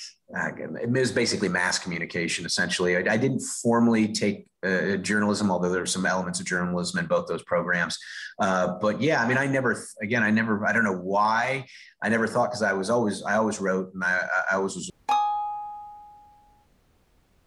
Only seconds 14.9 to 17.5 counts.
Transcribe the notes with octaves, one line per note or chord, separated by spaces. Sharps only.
G#5 D#6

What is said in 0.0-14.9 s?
it was basically mass communication essentially. I, I didn't formally take uh, journalism although there were some elements of journalism in both those programs. Uh, but yeah i mean i never again i never i don't know why. I never thought because i was always i always wrote and i, I always was